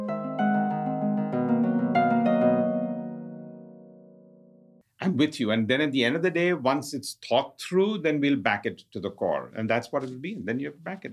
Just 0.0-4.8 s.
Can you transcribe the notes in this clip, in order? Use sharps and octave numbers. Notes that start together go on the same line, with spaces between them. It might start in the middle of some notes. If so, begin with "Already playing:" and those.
Already playing: G#3 C5
D#3 E5
C4
G#3 F#5
D#3
D#3
C4
G#3
D#3
B2
A#3
F#3
B2
B2 F5
A#3
F#3 D#5
B2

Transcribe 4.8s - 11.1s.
I'm with you. And then at the end of the day, once it's thought through, then we'll back it to the core. And that's what it will be. And then you back it.